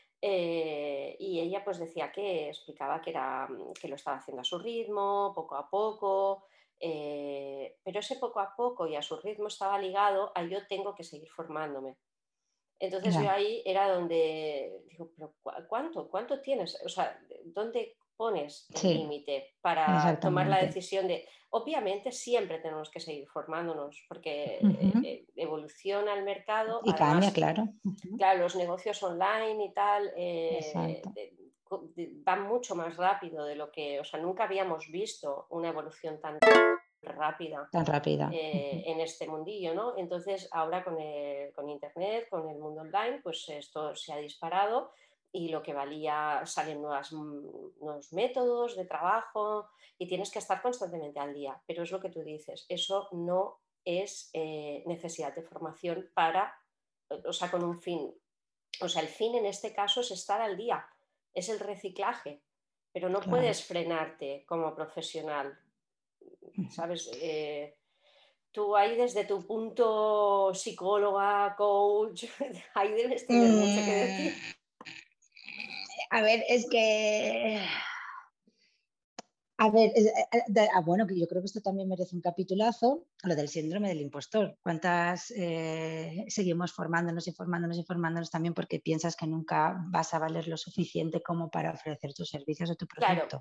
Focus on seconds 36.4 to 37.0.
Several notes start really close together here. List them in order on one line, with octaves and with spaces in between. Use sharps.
E5 A4 C#5 F4